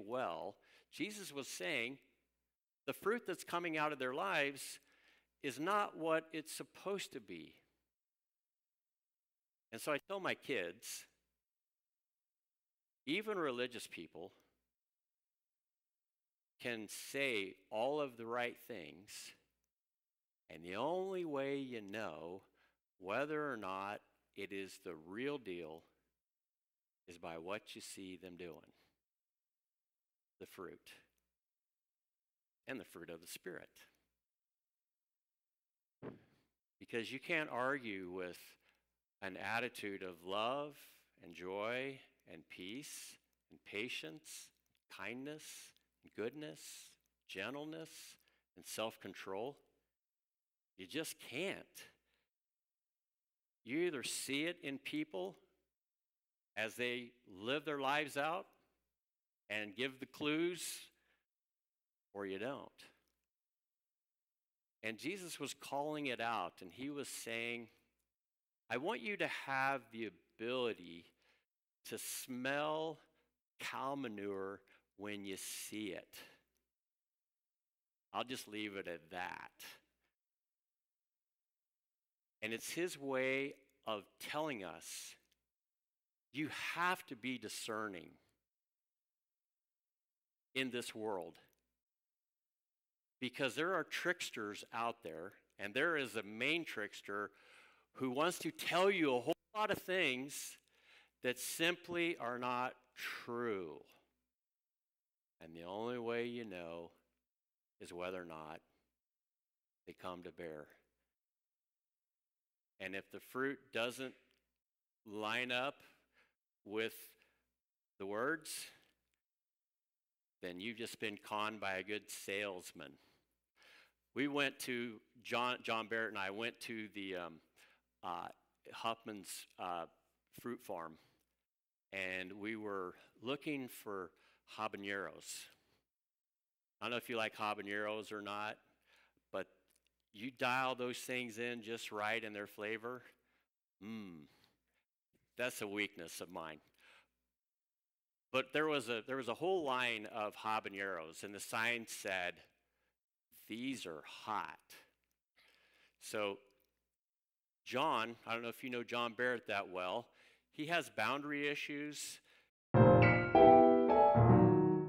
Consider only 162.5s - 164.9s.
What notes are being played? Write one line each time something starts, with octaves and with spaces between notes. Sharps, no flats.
F1 A#2 C5
F6 B6 C#7 E7
B3 E4 G4 E5 G5
A4 D5 E5 G#5
E1 A#2
D#3 F#3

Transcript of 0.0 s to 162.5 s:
well, Jesus was saying the fruit that's coming out of their lives is not what it's supposed to be. And so I tell my kids, even religious people can say all of the right things, and the only way you know whether or not it is the real deal is by what you see them doing the fruit and the fruit of the Spirit. Because you can't argue with an attitude of love and joy and peace and patience, kindness goodness, gentleness and self control. You just can't. You either see it in people as they live their lives out and give the clues, or you don't. And Jesus was calling it out, and he was saying, I want you to have the ability to smell cow manure when you see it. I'll just leave it at that. And it's his way of telling us you have to be discerning in this world because there are tricksters out there, and there is a main trickster who wants to tell you a whole lot of things that simply are not true. And the only way you know is whether or not they come to bear. And if the fruit doesn't line up with the words, then you've just been conned by a good salesman. We went to, John, John Barrett and I went to the um, uh, Huffman's uh, fruit farm, and we were looking for habaneros. I don't know if you like habaneros or not, but you dial those things in just right in their flavor. Mmm, that's a weakness of mine. But there was a there was a whole line of habaneros, and the sign said, "These are hot." So, John, I don't know if you know John Barrett that well. He has boundary issues,